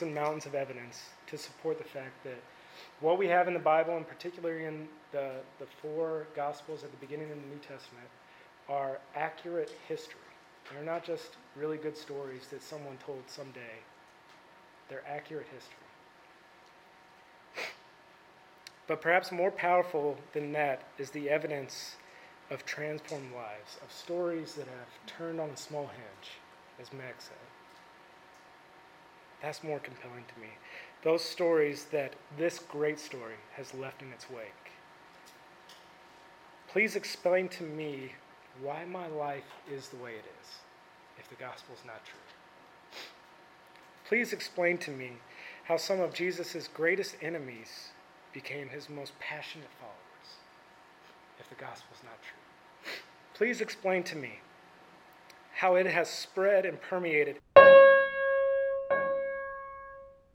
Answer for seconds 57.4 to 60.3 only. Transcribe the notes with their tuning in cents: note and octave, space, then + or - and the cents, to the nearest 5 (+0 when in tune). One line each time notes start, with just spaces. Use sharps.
C#5 -30
C#5 -25